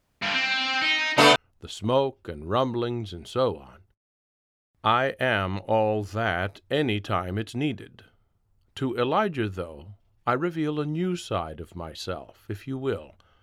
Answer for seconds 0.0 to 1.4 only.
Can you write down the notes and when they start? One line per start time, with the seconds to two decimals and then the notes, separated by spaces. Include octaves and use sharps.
0.23 G2 D3
0.34 C4
0.82 D#4
1.18 C#3 A3 B3 D4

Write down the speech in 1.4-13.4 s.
the smoke and rumblings and so on. I am all that any time it's needed. To Elijah, though, I reveal a new side of myself, if you will,